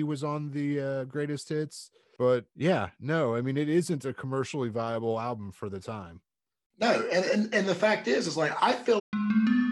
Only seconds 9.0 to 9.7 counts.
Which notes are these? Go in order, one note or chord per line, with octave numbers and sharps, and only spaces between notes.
G#3
A3
B3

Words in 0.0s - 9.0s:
was on the uh, greatest hits. But yeah, no, I mean, it isn't a commercially viable album for the time. No, and, and and the fact is, is like I feel